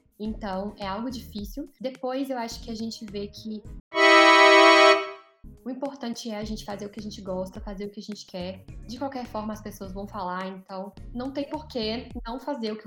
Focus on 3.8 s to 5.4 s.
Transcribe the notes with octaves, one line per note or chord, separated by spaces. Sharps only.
E4 G4 D#5 E5 B5 C#6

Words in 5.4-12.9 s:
o importante é a gente fazer o que a gente gosta, fazer o que a gente quer. De qualquer forma, as pessoas vão falar, então não tem porquê não fazer o que